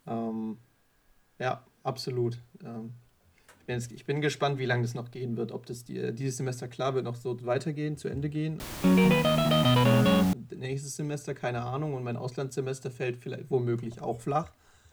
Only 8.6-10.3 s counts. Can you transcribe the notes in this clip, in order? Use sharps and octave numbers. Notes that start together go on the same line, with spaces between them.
F#3 C#4
A#4
D#2
B4
D#2 D#5
E5
D#2
D#5
B2 D#5
B4
G#3 C#5
F#2 C#5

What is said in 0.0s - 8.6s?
Ähm, ja, absolut. Ähm, ich, bin jetzt, ich, bin gespannt, wie lange das noch gehen wird. Ob das die, dieses Semester klar wird noch so weitergehen, zu Ende gehen.